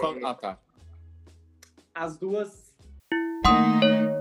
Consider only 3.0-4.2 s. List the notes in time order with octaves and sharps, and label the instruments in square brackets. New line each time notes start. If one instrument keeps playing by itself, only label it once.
[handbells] E4
[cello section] D#3 A#3 D#4 [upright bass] A3 [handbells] F#5 C6 D#6
[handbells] C#5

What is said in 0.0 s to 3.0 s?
qual... É, ah, tá. As duas